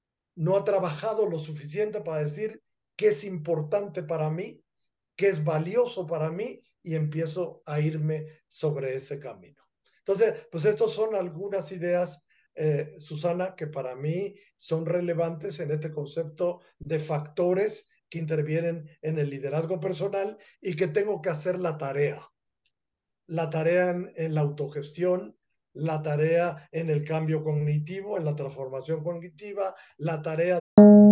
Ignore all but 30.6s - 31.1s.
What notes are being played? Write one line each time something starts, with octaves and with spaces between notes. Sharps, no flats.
G#3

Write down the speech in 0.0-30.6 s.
no ha trabajado lo suficiente para decir qué es importante para mí, qué es valioso para mí, y empiezo a irme sobre ese camino. Entonces, pues estas son algunas ideas eh, Susana, que para mí son relevantes en este concepto de factores que intervienen en el liderazgo personal y que tengo que hacer la tarea. La tarea en, la autogestión, la tarea en el cambio cognitivo, en la transformación cognitiva, la tarea